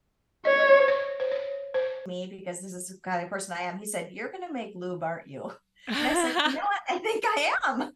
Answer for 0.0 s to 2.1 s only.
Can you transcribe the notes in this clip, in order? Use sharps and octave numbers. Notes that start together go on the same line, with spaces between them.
C#5 D#5
D#5
C5
C#5
C5
C#5
C5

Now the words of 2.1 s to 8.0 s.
me because this is the kind of person i am he said you're going to make lube aren't you and I said, you know what? I think I am.